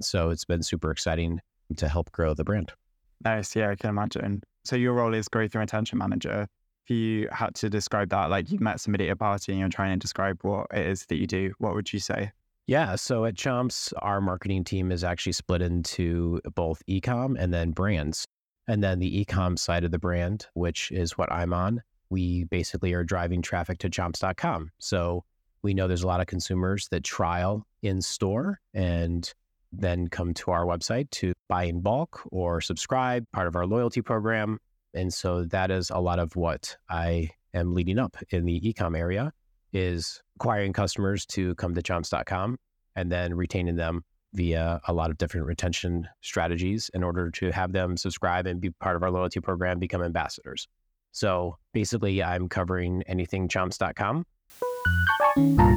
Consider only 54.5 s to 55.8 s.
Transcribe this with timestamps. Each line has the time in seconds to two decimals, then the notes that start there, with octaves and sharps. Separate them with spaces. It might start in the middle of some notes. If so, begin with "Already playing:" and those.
54.62 B4
54.85 F2 F#6
55.07 A5 C#6 F#6 G6
55.20 D5 G#5 A5 C#6
55.36 D#3 C#4
55.57 C2 G2 A#2 F4 A5 A#5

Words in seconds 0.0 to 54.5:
So it's been super exciting to help grow the brand. Nice. Yeah, I can imagine. So your role is growth and retention manager. If you had to describe that, like you met somebody at a party and you're trying to describe what it is that you do, what would you say? Yeah. So at Chomps, our marketing team is actually split into both ecom and then brands. And then the ecom side of the brand, which is what I'm on, we basically are driving traffic to chomps.com. So we know there's a lot of consumers that trial in store and then come to our website to buy in bulk or subscribe, part of our loyalty program. And so that is a lot of what I am leading up in the ecom area is acquiring customers to come to chomps.com and then retaining them via a lot of different retention strategies in order to have them subscribe and be part of our loyalty program, become ambassadors. So basically, I'm covering anything chomps.com